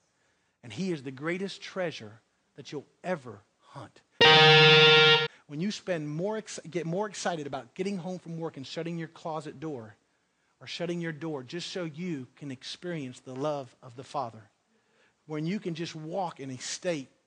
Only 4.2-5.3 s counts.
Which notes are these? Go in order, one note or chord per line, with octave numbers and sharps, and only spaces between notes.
A#4 G5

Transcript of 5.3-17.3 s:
When you spend more, get more excited about getting home from work and shutting your closet door or shutting your door just so you can experience the love of the Father when you can just walk in a state